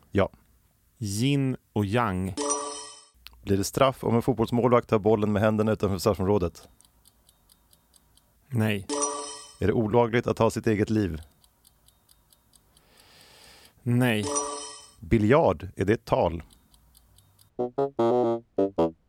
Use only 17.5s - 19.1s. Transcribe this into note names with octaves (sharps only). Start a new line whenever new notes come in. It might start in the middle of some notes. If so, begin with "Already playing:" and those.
B2
C#3
A#2
B2
A#2
G2
E2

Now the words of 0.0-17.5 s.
Ja. Yin och yang. Blir det straff om en fotbollsmålvakt tar bollen med händerna utanför straffområdet? Nej. Är det olagligt att ta sitt eget liv? Nej. Biljard, är det ett tal?